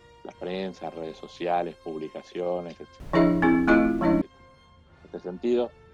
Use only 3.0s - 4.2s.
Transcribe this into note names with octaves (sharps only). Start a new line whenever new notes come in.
F3 D4 E4 G#4 D#5 E5
C4 E4 G#4
A3 C4 E4 F4 G#4 D#5
F3 G#3 C#4 D4 E4 D#5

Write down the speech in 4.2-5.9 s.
En este sentido,